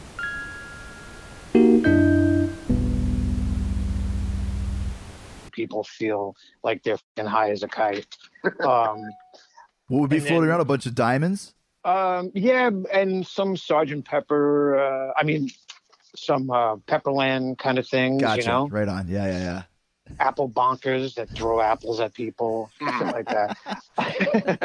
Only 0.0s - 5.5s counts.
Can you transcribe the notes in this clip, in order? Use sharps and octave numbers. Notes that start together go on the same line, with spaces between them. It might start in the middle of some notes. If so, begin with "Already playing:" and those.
F6 G#6
A#3 D#4 F#4 G4 A#4
F#2 D4 E4 D#5 G6
E1 B1 G2 B3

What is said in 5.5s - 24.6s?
people feel like they're fing high as a kite. Um, What would be floating then- around? A bunch of diamonds? um, yeah, and some Sergeant Pepper. Uh, I mean, some uh, Pepperland kind of things. Gotcha. You know, Right on. Yeah, yeah, yeah. apple bonkers that throw apples at people, shit like that.